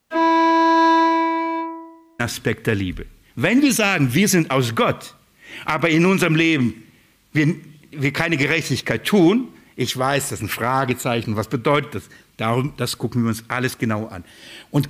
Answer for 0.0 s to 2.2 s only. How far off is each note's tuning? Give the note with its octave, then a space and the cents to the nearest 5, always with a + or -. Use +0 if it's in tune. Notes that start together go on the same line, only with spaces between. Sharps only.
E4 -5